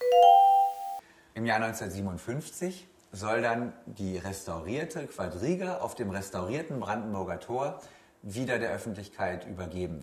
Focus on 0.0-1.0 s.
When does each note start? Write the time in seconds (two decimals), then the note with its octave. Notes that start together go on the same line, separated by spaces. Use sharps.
0.01 B4
0.12 F5
0.23 G5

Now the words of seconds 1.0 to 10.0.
Im Jahr 1957 soll dann die restaurierte Quadriga auf dem restaurierten Brandenburger Tor wieder der Öffentlichkeit übergeben